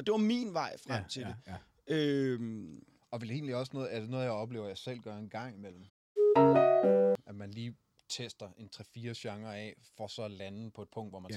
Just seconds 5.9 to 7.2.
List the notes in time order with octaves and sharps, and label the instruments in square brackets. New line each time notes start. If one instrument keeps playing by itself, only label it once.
[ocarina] G#4
[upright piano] C#3 E5 A#5 [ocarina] A#4
[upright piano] F#4 D#5 [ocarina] E5
[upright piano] G3 [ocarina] B4